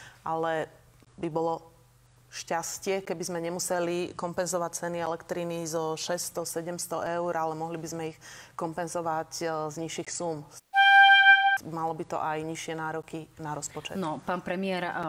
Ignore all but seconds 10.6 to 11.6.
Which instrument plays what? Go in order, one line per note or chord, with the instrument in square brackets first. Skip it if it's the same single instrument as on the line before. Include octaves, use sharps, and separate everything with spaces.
[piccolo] G5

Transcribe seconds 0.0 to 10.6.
ale by bolo šťastie, keby sme nemuseli kompenzovať ceny elektriny zo 600-700 eur, ale mohli by sme ich kompenzovať e, z nižších súm.